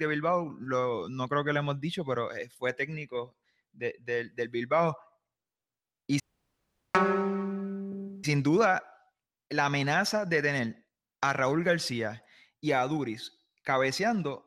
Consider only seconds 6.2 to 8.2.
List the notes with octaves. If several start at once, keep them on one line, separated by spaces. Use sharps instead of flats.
F#3 G3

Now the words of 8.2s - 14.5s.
sin duda, la amenaza de tener a Raúl García y a Duris cabeceando